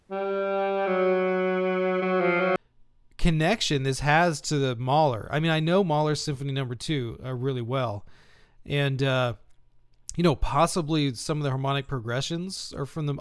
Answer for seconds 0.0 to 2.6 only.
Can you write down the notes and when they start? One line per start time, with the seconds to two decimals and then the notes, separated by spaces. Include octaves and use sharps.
0.11 G3
0.87 F#3
2.02 F#3
2.21 F3
2.40 F#3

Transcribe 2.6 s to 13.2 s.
connection this has to the Mahler. I mean, I know Mahler's Symphony Number Two uh, really well, and uh, you know, possibly some of the harmonic progressions are from them.